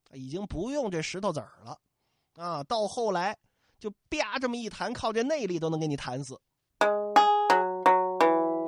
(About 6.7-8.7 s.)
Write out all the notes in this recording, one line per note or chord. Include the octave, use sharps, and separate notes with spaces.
G#3
G#4
F#3
F#3
E3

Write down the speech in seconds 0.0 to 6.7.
已经不用这石头子儿了。啊，到后来就啪这么一弹，靠这内力都能给你弹死。